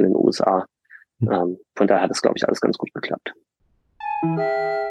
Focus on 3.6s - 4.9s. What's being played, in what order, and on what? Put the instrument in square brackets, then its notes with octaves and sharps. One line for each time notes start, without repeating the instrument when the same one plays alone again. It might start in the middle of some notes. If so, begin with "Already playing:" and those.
[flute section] G#5 [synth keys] A5
[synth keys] E3 E4
[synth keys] G#4 [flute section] E5 G5 F6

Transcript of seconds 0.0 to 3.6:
den USA. Mhm. Ähm, von daher hat das, glaube ich, alles ganz gut geklappt.